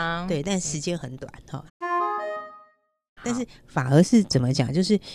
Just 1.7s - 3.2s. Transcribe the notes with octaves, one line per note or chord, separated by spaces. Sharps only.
F4
G#4
D#5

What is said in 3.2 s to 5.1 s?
但是反而是怎么讲，就是